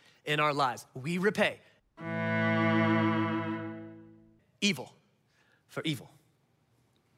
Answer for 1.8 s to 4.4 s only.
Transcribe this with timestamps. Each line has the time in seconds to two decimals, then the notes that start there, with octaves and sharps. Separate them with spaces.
2.02 A2 E3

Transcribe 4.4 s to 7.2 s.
evil for evil.